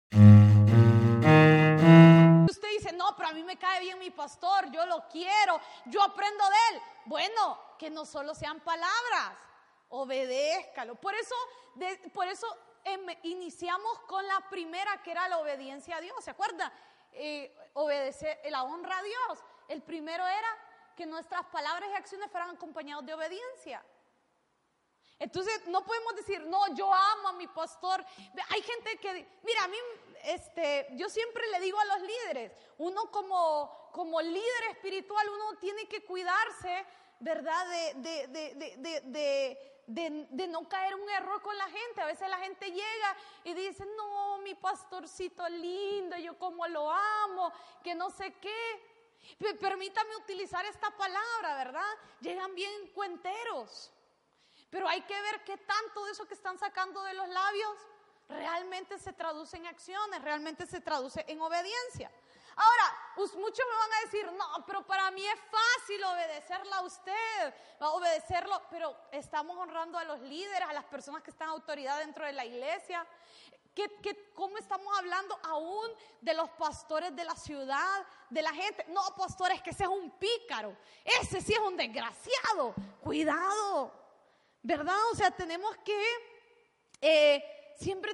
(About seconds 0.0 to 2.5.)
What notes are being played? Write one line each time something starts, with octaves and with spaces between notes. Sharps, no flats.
G#2
A#2
D#3
E3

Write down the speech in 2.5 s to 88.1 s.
usted dice, no, pero a mí me cae bien mi pastor, yo lo quiero, yo aprendo de él. Bueno, que no solo sean palabras, obedézcalo. Por eso, por eso em, iniciamos con la primera, que era la obediencia a Dios. ¿Se acuerda? Eh, obedecer, la honra a Dios. El primero era que nuestras palabras y acciones fueran acompañados de obediencia. Entonces no podemos decir, no, yo amo a mi pastor. Hay gente que, mira, a mí, este, yo siempre le digo a los líderes, uno como, como líder espiritual, uno tiene que cuidarse, ¿verdad? De, de, de, no caer un error con la gente. A veces la gente llega y dice, no, mi pastorcito lindo, yo como lo amo, que no sé qué. Permítame utilizar esta palabra, ¿verdad? Llegan bien cuenteros. Pero hay que ver qué tanto de eso que están sacando de los labios realmente se traduce en acciones, realmente se traduce en obediencia. Ahora, muchos me van a decir, no, pero para mí es fácil obedecerla a usted, obedecerlo, pero estamos honrando a los líderes, a las personas que están en autoridad dentro de la iglesia. ¿Qué, cómo estamos hablando aún de los pastores de la ciudad, de la gente? No, pastores, que ese es un pícaro, ese sí es un desgraciado, cuidado. ¿Verdad? O sea, tenemos que eh, siempre